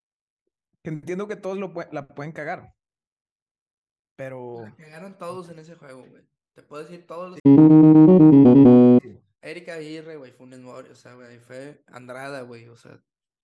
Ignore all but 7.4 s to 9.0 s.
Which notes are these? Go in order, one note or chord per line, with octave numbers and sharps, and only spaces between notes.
C#3
D#3
D#3
D#3
D#3
F#3
D#3
C#3
B2
C#3
B2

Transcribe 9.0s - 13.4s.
sí, Erika Aguirre, güey, Funes Mori, o sea, güey, fue Andrada, güey, o sea,